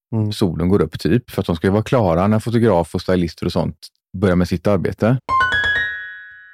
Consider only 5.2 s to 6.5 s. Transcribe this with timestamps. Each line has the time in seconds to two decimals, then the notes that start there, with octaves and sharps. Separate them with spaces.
5.29 C6
5.40 F#6
5.52 G#6
5.64 G#6
5.75 A#6